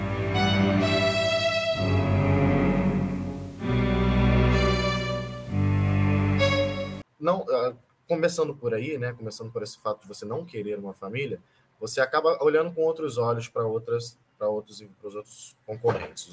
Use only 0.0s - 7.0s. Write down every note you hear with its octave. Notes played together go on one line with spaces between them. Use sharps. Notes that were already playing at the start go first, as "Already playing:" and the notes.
Already playing: A1 G2 E3 G3
F#5
E5
G1 F#2 C#3
B1 B2 G3
D5
G1 G2 D3
C#5